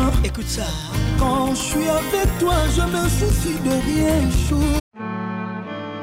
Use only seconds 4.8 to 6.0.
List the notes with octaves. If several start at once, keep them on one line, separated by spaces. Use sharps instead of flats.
A2 F#3 A3
G#2 E3 A3 D4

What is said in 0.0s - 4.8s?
Écoute ça Quand je suis avec toi je me soucie de rien chou.